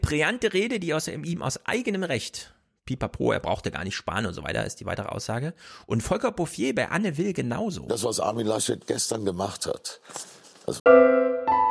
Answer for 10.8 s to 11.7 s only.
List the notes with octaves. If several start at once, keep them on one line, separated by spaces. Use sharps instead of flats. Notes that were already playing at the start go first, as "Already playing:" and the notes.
C4 B4 E5 D6
A5 B5